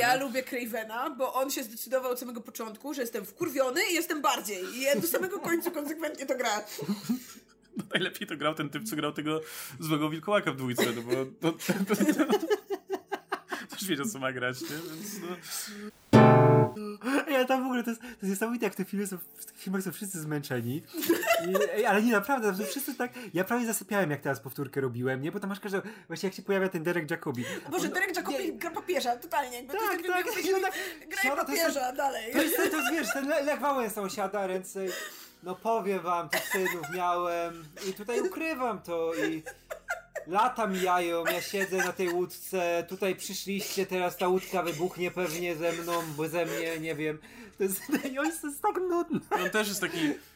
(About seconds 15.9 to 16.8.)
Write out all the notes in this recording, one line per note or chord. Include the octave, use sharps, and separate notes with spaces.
B2 D3 A3 C4 G4 A4